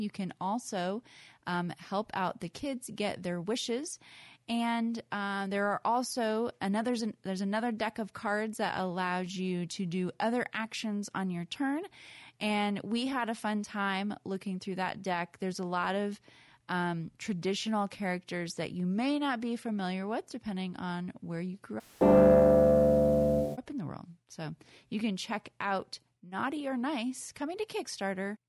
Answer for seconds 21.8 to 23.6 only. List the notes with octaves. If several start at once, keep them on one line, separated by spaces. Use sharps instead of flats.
D2 G3 D4